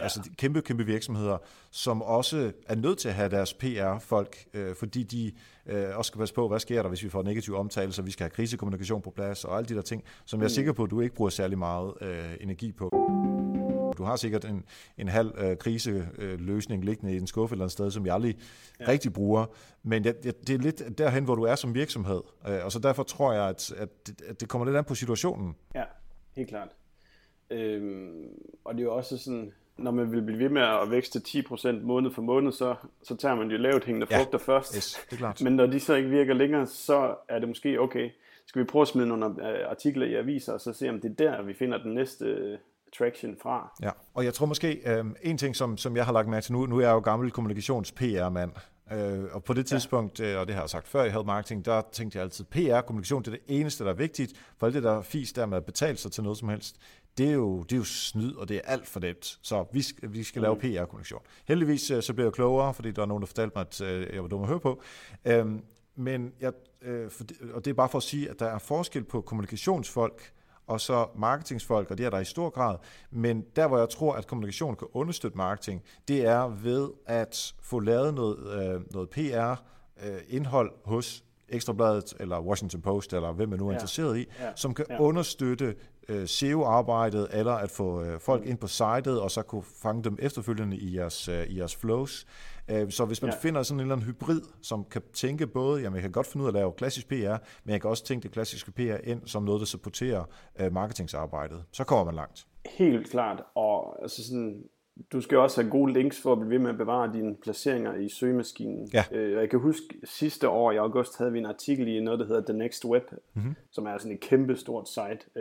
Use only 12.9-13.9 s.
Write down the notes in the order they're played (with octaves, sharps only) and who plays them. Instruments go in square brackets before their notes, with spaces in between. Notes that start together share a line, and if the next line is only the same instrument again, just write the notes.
[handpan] F4 [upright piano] G4
[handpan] G3
C4
C4
C4
C4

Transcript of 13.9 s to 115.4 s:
Du har sikkert en, en halv øh, kriseløsning øh, liggende i en skuffe eller et sted, som jeg aldrig ja. rigtig bruger, men det, det, det er lidt derhen, hvor du er som virksomhed, øh, og så derfor tror jeg, at, at, at det kommer lidt an på situationen. Ja, helt klart. Øhm, og det er jo også sådan, når man vil blive ved med at vækste 10% måned for måned, så, så tager man de lavt hængende ja, frugter først. Yes, det er klart. Men når de så ikke virker længere, så er det måske okay. Skal vi prøve at smide nogle øh, artikler i aviser, og så se om det er der, vi finder den næste øh, traction fra. Ja, og jeg tror måske, øh, en ting, som, som jeg har lagt mærke til nu, nu er jeg jo gammel kommunikations-PR-mand, øh, og på det tidspunkt, ja. øh, og det har jeg sagt før i Health Marketing, der tænkte jeg altid, PR-kommunikation, det er det eneste, der er vigtigt, for alt det der fis der med at betale sig til noget som helst, det er jo, det er jo snyd, og det er alt for nemt. Så vi skal, vi skal lave mm. PR-kommunikation. Heldigvis øh, så bliver jeg klogere, fordi der er nogen, der fortalte mig, at øh, jeg var dum at høre på. Øhm, men jeg, øh, for, og det er bare for at sige, at der er forskel på kommunikationsfolk, og så marketingsfolk, og det er der i stor grad. Men der, hvor jeg tror, at kommunikation kan understøtte marketing, det er ved at få lavet noget, noget PR-indhold hos Ekstrabladet, eller Washington Post, eller hvem man nu er ja. interesseret i, ja. som kan ja. understøtte øh, SEO-arbejdet, eller at få øh, folk mm. ind på sitet, og så kunne fange dem efterfølgende i jeres, øh, i jeres flows. Øh, så hvis man ja. finder sådan en eller anden hybrid, som kan tænke både, jamen jeg kan godt finde ud af at lave klassisk PR, men jeg kan også tænke det klassiske PR ind som noget, der supporterer øh, marketingsarbejdet, så kommer man langt. Helt klart, og altså sådan, du skal også have gode links for at blive ved med at bevare dine placeringer i søgemaskinen. Ja. Øh, jeg kan huske, sidste år i august havde vi en artikel i noget, der hedder The Next Web, mm-hmm. som er sådan et kæmpe stort site.